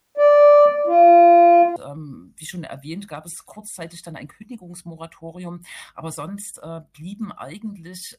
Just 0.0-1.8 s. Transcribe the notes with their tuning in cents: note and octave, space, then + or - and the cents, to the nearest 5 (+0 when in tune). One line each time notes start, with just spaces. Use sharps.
D5 -5
F4 -25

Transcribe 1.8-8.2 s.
Ähm, wie schon erwähnt, erwähnt, gab es kurzzeitig dann ein Kündigungsmoratorium, aber sonst äh, blieben eigentlich